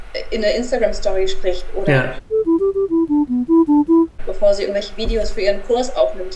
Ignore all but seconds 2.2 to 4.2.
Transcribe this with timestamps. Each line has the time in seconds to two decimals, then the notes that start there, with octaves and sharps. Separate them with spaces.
2.31 A4
2.46 E4
2.60 G4
2.75 G4
2.90 E4
3.09 D4
3.29 B3
3.48 E4
3.67 D4
3.88 E4